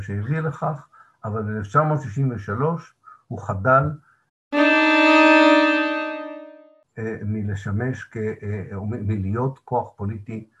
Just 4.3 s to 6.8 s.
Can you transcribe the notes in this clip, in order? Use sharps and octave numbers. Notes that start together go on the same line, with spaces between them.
D4 D#4